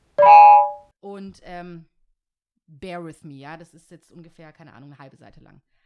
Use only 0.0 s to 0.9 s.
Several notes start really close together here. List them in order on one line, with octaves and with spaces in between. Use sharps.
D5 B5 G#5